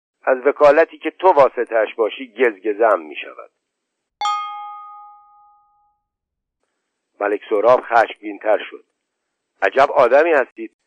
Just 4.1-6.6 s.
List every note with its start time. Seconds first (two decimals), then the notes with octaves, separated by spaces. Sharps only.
4.21 G#5 D#6